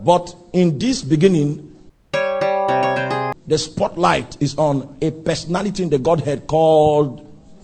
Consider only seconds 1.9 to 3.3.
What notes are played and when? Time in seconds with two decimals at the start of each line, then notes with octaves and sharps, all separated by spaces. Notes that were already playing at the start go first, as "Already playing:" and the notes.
2.13 G3 C#5
2.41 G3
2.68 C3 C#5
2.83 C#5
2.96 C3 C5
3.10 G#4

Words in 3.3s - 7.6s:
the spotlight is on a personality in the Godhead called